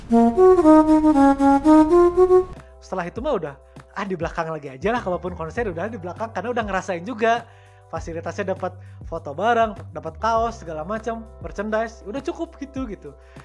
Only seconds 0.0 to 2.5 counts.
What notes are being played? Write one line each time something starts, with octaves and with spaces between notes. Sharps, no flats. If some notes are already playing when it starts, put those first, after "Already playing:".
A#3
F#4
F4
D#4
D#4
D#4
C#4
C#4
D#4
F4
F#4
F#4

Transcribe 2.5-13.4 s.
setelah itu mah udah ah di belakang lagi aja lah kalaupun konser udah di belakang karena udah ngerasain juga fasilitasnya dapat foto bareng, dapat kaos segala macam, merchandise, udah cukup gitu gitu.